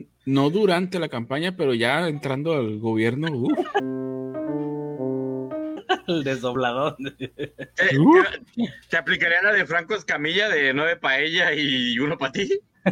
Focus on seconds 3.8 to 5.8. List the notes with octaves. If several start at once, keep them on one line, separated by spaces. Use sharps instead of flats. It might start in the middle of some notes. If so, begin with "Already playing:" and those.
Already playing: C3 C4
D#4
D3 D4
C3
D#4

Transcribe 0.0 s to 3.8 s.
no durante la campaña, pero ya entrando al gobierno, uf,